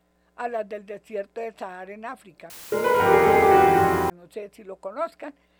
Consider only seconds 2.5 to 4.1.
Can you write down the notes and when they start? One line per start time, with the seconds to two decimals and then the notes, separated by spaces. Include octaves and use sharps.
2.72 G#3 A#4
2.84 B4
2.94 A#4
2.99 F2
3.05 G4
3.12 G#4
3.23 G#3 A4
3.32 G#4
3.42 G4
3.51 E3 F#4
3.77 F2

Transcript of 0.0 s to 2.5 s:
a las del desierto de Sahara en África.